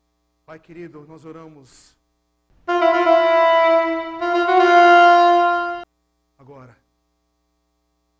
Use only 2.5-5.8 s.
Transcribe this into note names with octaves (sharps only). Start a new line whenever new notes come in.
F4
E4
F4
E4
F4
F4
F#4
F4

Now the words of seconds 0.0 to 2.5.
Pai querido, nós oramos